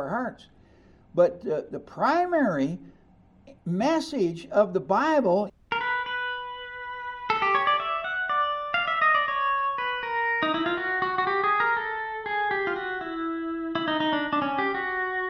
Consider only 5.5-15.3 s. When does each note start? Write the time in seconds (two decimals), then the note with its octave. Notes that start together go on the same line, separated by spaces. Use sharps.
5.72 A#4
5.81 B4
6.06 B4
7.30 A4
7.42 G4
7.55 C#5
7.67 D5
7.80 E5
8.04 F#5
8.29 D5
8.74 F5
8.88 E5
9.02 D#5
9.15 D5
9.28 C#5
9.78 B4
10.03 A#4
10.43 D#4
10.54 E4
10.66 F4
10.77 F#4
11.02 F#4
11.18 F#4
11.27 G4
11.44 G#4
11.60 A#4
11.77 A4
12.26 G#4
12.51 G4
12.67 F4
12.76 F#4
13.01 E4
13.75 E4
13.88 D#4
14.00 D#4
14.13 D4
14.33 D4
14.42 C#4
14.59 G4
14.75 F#4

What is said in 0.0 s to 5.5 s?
our hearts. But uh, the primary message of the Bible